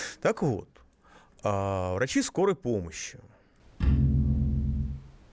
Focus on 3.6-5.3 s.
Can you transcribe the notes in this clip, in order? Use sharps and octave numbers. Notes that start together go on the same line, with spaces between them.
F1 C#2